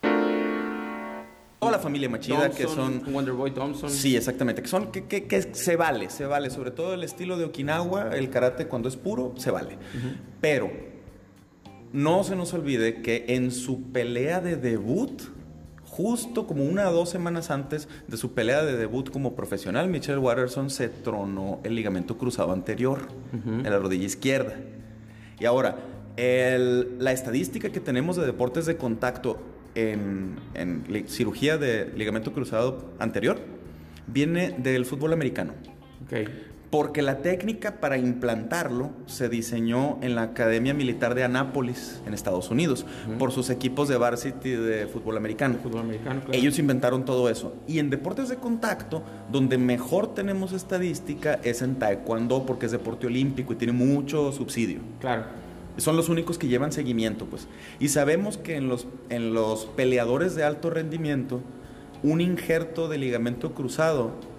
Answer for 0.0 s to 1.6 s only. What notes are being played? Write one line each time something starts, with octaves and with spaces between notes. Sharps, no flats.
A3 C4 D4 F4 F#4 A#4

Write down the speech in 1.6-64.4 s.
toda la familia Machida Thompson, que son Wonderboy Thompson. Sí, exactamente, que son que, que, que, se vale, se vale, sobre todo el estilo de Okinawa, el karate cuando es puro se vale. Uh -huh. Pero no se nos olvide que en su pelea de debut justo como una o dos semanas antes de su pelea de debut como profesional, Michelle Watterson se tronó el ligamento cruzado anterior uh -huh. en la rodilla izquierda. Y ahora, el, la estadística que tenemos de deportes de contacto en, en cirugía de ligamento cruzado anterior viene del fútbol americano. Okay. Porque la técnica para implantarlo se diseñó en la Academia Militar de Anápolis, en Estados Unidos, uh -huh. por sus equipos de varsity de fútbol americano. Fútbol americano claro. Ellos inventaron todo eso. Y en deportes de contacto, donde mejor tenemos estadística es en Taekwondo, porque es deporte olímpico y tiene mucho subsidio. Claro. Son los únicos que llevan seguimiento, pues. Y sabemos que en los, en los peleadores de alto rendimiento, un injerto de ligamento cruzado